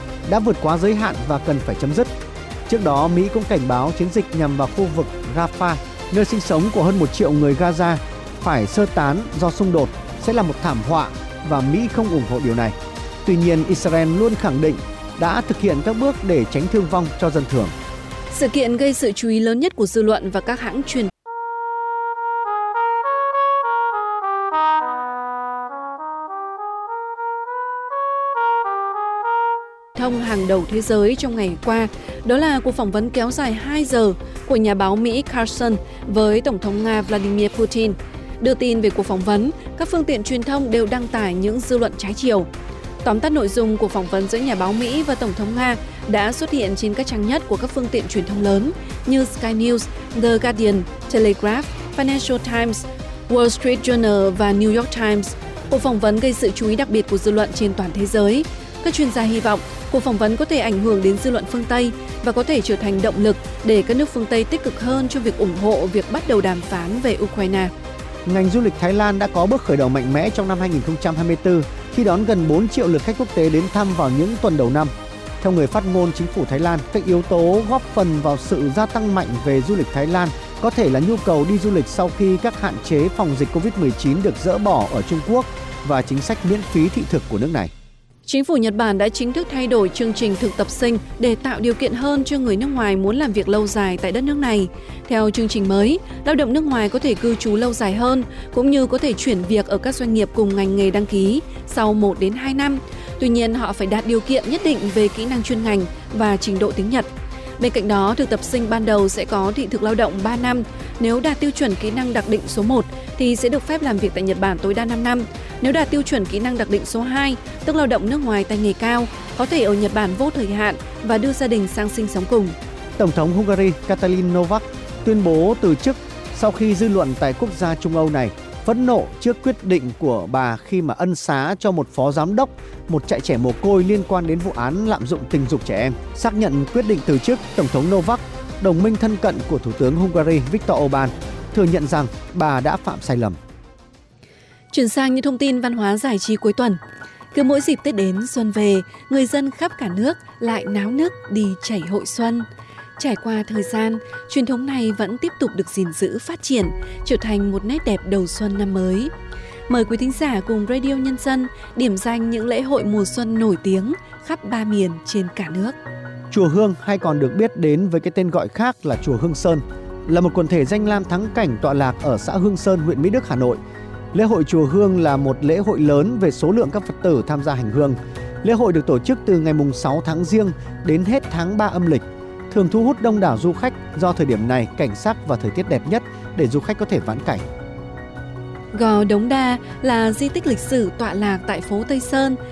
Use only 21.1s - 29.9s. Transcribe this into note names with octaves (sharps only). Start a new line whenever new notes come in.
A#4
A#4
G#4
A#4
C#5
C#5
A#4
G#4
G4
D#4
B3
C#4
D#4
G4
G#4
A#4
A#4
B4
C#5
A#4
G4
G#4
A#4